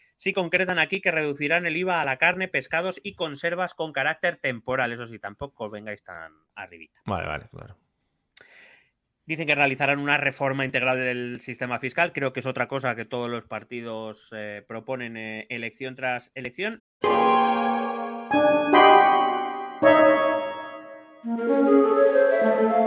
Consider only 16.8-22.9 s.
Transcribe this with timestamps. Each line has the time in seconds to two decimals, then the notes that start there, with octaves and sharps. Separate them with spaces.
17.04 A#3 G#4 B4 C#5 D5 G5 G#5 C6
18.31 D4 G#5
18.73 F#4 G4 D#5 G5 B5 C6
19.82 D#4 C#5 D#5 E5
21.24 A#3
21.37 A#4
21.48 C#4
21.66 G#4
21.83 A4
21.95 C#5
22.13 C5
22.31 E5
22.43 A3
22.56 A4
22.69 F5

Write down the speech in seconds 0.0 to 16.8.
Sí concretan aquí que reducirán el IVA a la carne, pescados y conservas con carácter temporal. Eso sí, tampoco vengáis tan arribita. Vale, vale, claro. Dicen que realizarán una reforma integral del sistema fiscal. Creo que es otra cosa que todos los partidos eh, proponen eh, elección tras elección.